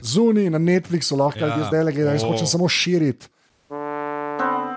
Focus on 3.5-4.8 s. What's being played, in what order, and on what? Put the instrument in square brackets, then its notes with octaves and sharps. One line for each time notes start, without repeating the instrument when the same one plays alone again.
[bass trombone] D3
[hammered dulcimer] B3 C4 B4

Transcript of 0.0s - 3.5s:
Zunaj na Netflixu lahko Ja. zdaj le gledajo, jaz hočem samo širiti,